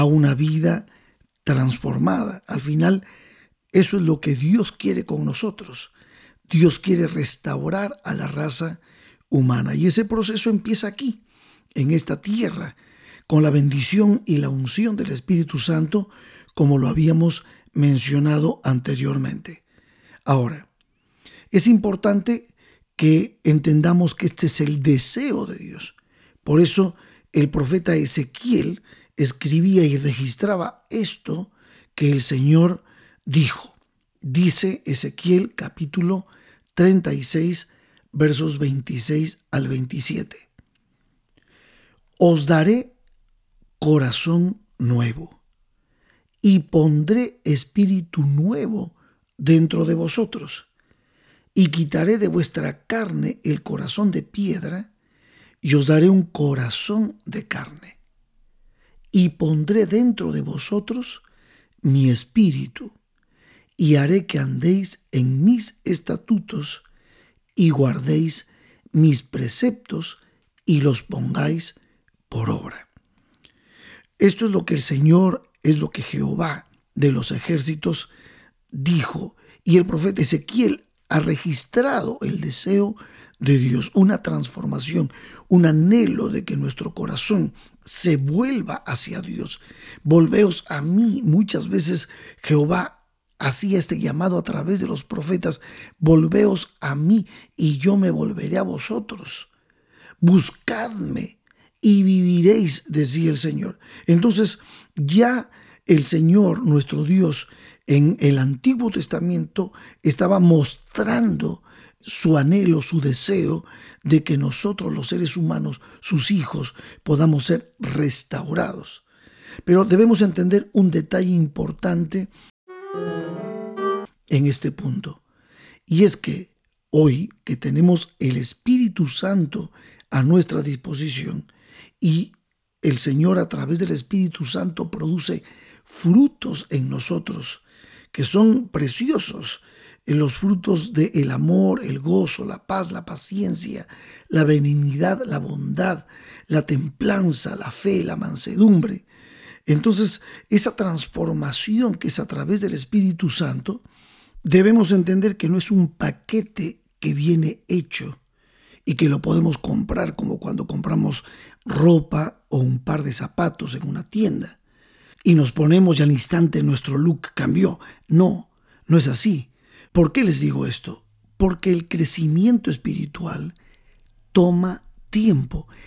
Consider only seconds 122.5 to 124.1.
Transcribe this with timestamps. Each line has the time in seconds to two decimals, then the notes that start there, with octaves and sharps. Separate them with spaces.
122.69 F#4
122.81 G4
122.94 F3 G#4
123.07 E3
123.20 D#3 F3
123.35 G3 A3
123.77 G#3 A#3 G4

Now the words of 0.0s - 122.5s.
una vida transformada. Al final, eso es lo que Dios quiere con nosotros. Dios quiere restaurar a la raza humana y ese proceso empieza aquí, en esta tierra, con la bendición y la unción del Espíritu Santo, como lo habíamos mencionado anteriormente. Ahora, es importante que entendamos que este es el deseo de Dios. Por eso el profeta Ezequiel escribía y registraba esto que el Señor dijo. Dice Ezequiel capítulo 36 versos 26 al 27. Os daré corazón nuevo y pondré espíritu nuevo dentro de vosotros y quitaré de vuestra carne el corazón de piedra y os daré un corazón de carne y pondré dentro de vosotros mi espíritu y haré que andéis en mis estatutos y guardéis mis preceptos y los pongáis por obra. Esto es lo que el Señor, es lo que Jehová de los ejércitos dijo. Y el profeta Ezequiel ha registrado el deseo de Dios, una transformación, un anhelo de que nuestro corazón se vuelva hacia Dios. Volveos a mí. Muchas veces Jehová hacía este llamado a través de los profetas, volveos a mí y yo me volveré a vosotros. Buscadme y viviréis, decía el Señor. Entonces ya el Señor, nuestro Dios, en el Antiguo Testamento estaba mostrando su anhelo, su deseo de que nosotros los seres humanos, sus hijos, podamos ser restaurados. Pero debemos entender un detalle importante